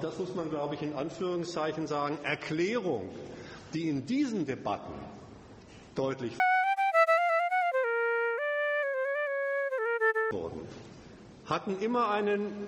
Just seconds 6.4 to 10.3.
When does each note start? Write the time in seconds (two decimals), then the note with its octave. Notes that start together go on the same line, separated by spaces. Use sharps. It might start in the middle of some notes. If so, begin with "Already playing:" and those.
Already playing: F#5
6.64 G5
6.77 G5
6.93 E5
7.07 E5
7.18 F5
7.29 E5
7.40 F5
7.50 F#5
7.62 F5
7.73 C5
7.84 A#4
8.38 D5
8.83 C#5
8.94 C5
9.05 C#5
9.15 D5
9.27 C#5
9.71 C5
9.78 A4
9.86 A#4
10.00 A4
10.14 A4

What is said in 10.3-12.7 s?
wurden, hatten immer einen,